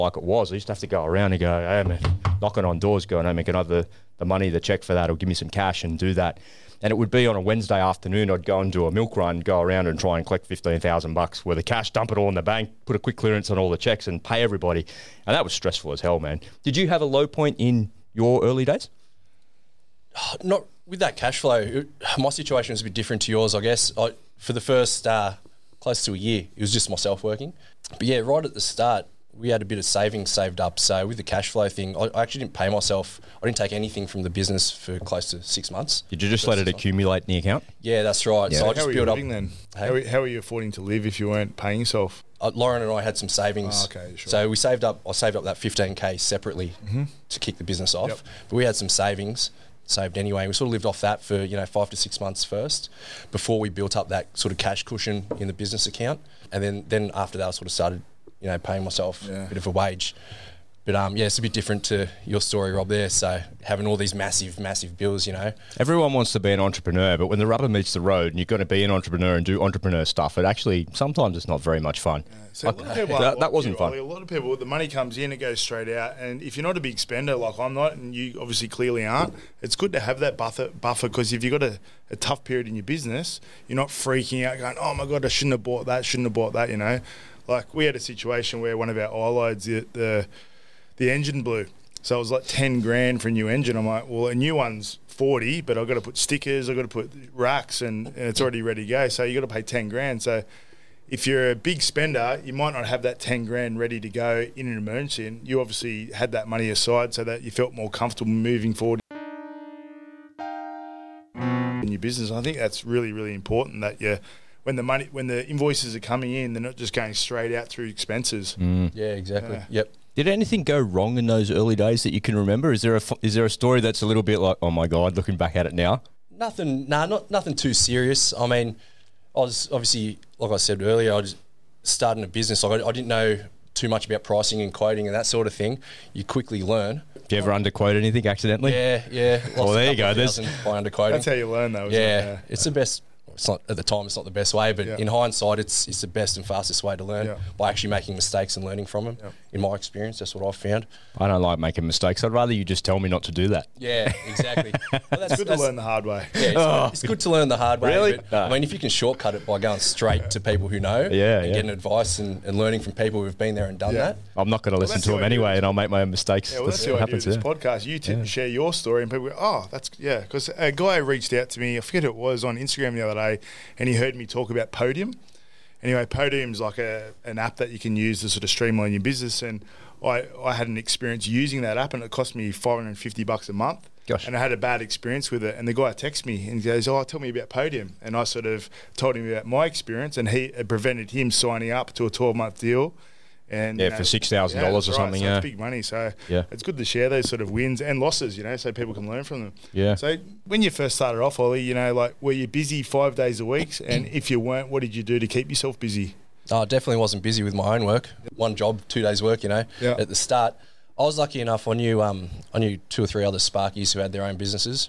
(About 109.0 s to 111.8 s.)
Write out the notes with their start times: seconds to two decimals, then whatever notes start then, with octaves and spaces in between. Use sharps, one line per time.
109.11 D4 D#4
110.39 D#4 F5 G5
111.37 B2 F3 C4